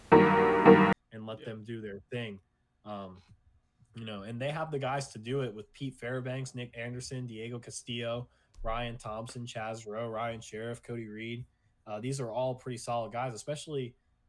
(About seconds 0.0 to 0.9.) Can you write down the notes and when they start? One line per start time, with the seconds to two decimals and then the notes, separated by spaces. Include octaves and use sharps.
0.12 G2 D#3 F#3 A#3
0.65 G2 D#3 F#3 A#3